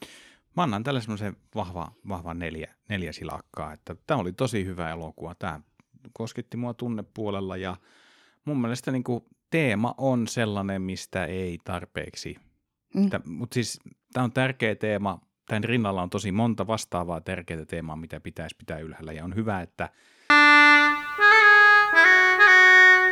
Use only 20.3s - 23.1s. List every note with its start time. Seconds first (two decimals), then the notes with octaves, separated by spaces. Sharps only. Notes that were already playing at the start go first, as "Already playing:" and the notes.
Already playing: D4
21.20 G#4
21.31 A4
21.41 G#4
21.95 E4
22.04 F#4
22.39 G#4
22.47 F#4